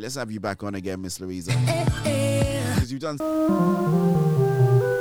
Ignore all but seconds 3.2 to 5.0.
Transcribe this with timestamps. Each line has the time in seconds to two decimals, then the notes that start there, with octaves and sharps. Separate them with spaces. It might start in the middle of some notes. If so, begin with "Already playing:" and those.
Already playing: D#4
3.48 G3 F4
3.59 F3
3.69 G3
3.87 D#3
3.92 F3 G4
4.15 D#3
4.37 C3 G4
4.59 B2
4.81 B4